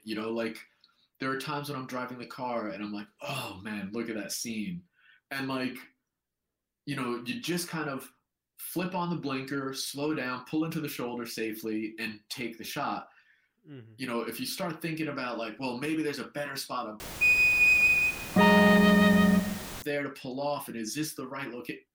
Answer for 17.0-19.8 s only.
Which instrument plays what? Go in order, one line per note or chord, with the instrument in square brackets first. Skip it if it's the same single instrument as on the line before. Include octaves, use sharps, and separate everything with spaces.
[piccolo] D#7
[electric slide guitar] F#2 G#3 A#5 [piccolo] D#5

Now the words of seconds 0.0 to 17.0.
You know, like there are times when I'm driving the car and I'm like, oh man, look at that scene, and like, you know, you just kind of flip on the blinker, slow down, pull into the shoulder safely, and take the shot. Mm-hmm. You know, if you start thinking about like, well, maybe there's a better spot up